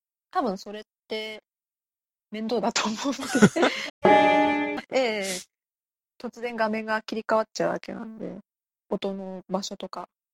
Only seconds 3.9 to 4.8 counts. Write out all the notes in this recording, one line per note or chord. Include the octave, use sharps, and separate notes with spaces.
D4 G#4 D#5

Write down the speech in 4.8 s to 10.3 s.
ええ突然画面が切り替わっちゃうわけなんで、音の場所とか。